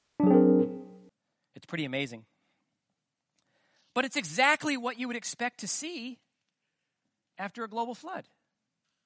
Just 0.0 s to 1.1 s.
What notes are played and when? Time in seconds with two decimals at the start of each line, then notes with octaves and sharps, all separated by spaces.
0.20 D4
0.23 F#3
0.27 G#4
0.30 C4
0.34 A#4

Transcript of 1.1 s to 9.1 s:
It's pretty amazing. But it's exactly what you would expect to see after a global flood.